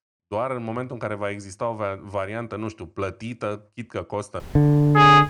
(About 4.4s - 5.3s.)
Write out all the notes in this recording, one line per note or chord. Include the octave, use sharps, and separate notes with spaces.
D3
G#4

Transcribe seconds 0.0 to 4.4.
doar în momentul în care va exista o variantă, nu știu, plătită, chit că costă,